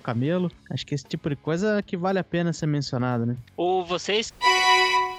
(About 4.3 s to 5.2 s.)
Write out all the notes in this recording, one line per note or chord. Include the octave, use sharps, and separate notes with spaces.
F#4 B5 D7